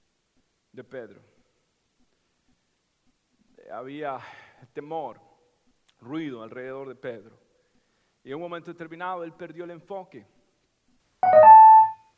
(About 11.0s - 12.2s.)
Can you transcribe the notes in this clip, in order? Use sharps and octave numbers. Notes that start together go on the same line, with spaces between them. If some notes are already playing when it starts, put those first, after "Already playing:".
F#5
D#5
A5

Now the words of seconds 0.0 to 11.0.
de Pedro. Había temor, ruido alrededor de Pedro. Y en un momento determinado él perdió el enfoque.